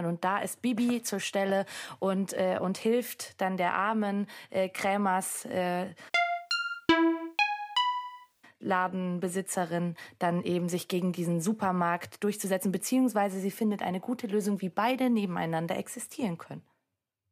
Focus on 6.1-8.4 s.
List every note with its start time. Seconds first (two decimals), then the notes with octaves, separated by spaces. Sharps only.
6.14 F5
6.51 F6
6.89 E4
7.39 G#5
7.76 B5